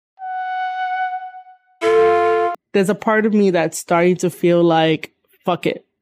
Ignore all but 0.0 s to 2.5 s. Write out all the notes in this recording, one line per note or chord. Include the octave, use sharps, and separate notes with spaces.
F#5
F4 A4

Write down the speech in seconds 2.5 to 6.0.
there's a part of me that's starting to feel like, fuck it,